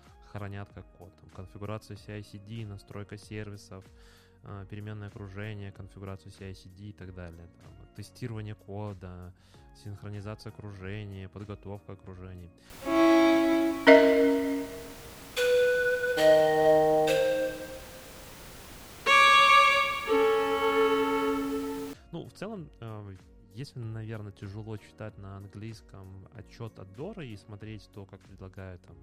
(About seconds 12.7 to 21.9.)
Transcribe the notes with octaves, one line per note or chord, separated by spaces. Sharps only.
C#4 E4
C#4 A#4 D#5 E5
B4
D#3 D#5
C5
C#5 D6
C#4 A4